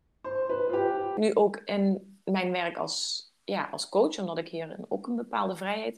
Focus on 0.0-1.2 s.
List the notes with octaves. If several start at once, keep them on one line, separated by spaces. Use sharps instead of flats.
C5
B4
F4
G4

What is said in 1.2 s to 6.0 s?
nu ook in mijn werk als, ja, als coach, omdat ik hier ook een bepaalde vrijheid